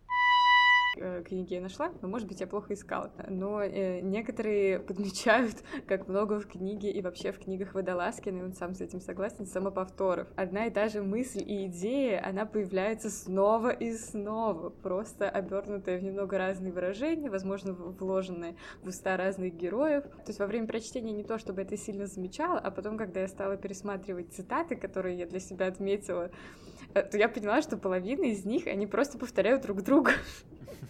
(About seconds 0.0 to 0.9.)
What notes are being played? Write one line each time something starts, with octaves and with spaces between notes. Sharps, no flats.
B5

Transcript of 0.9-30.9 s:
э, книге я нашла, но может быть я плохо искала. Но некоторые подмечают, как много в книге и вообще в книгах Водолазкина, и он сам с этим согласен, самоповторов. Одна и та же мысль и идея, она появляется снова и снова, просто просто обернутое в немного разные выражения, возможно, вложенные в уста разных героев. То есть во время прочтения не то, чтобы это сильно замечала, а потом, когда я стала пересматривать цитаты, которые я для себя отметила, э, то я поняла, что половина из них, они просто повторяют друг друга.